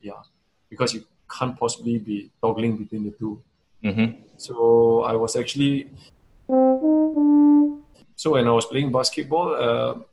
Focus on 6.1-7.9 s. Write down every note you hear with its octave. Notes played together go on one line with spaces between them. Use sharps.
C4
D#4
D4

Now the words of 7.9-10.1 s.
so when I was playing basketball, uh,